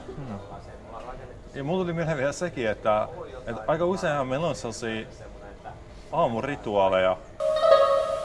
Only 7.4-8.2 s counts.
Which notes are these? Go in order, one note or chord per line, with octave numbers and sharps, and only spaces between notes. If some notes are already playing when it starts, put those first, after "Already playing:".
Already playing: C#5 D#5
D#5
E5
C#5 D#5